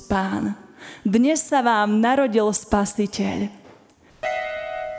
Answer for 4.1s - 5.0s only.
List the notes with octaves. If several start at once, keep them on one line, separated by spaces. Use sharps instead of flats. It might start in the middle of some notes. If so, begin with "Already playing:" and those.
D#5 E5 F#5 B6 C7